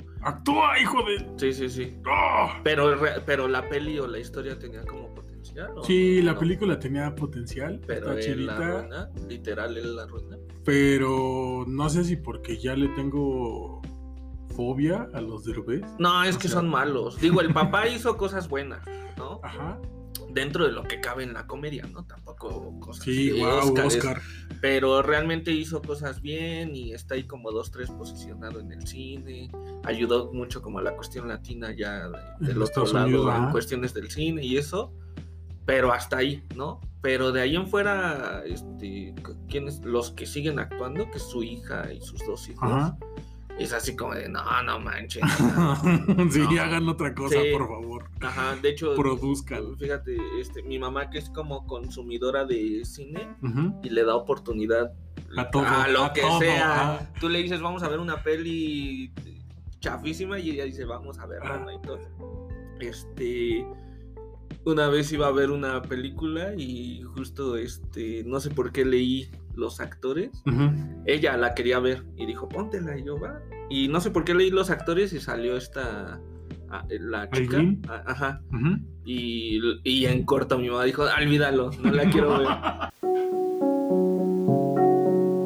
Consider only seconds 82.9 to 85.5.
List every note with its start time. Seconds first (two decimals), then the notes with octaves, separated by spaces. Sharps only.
83.03 F#4
83.32 F#4
83.61 C#4
83.90 F#3
84.18 F#3
84.48 C#3
84.76 F#4
85.06 F#3